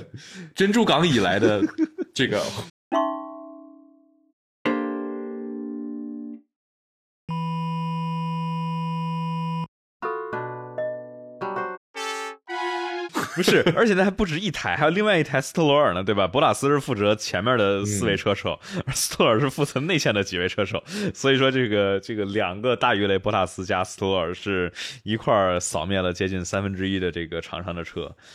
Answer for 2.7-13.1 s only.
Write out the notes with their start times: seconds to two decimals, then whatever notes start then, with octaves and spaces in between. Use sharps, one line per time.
2.92 C#4 D#4 E5 C6 C#6
4.66 A#3 D4 G4 A4 C5
7.29 E3 B5
10.02 F4 F#4 A4 B5
10.33 B2 D4 B4
10.78 D#5
11.41 F#3 G3 D4
11.56 F#4 C5
11.96 C#4 G4 A4
12.48 F4 F#5 G#5 B5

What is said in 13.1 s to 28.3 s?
不是，而且那还不止一台，还有另外一台斯特罗尔呢，对吧？博拉斯是负责前面的四位车手，而 斯特罗尔是负责内线的几位车手。所以说，这个这个两个大鱼雷博塔斯加斯特罗尔是一块扫灭了接近三分之一的这个场上的车。